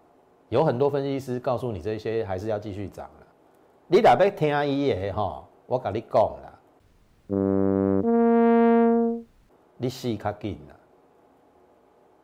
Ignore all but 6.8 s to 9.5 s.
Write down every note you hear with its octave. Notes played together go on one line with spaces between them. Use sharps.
G2
A#3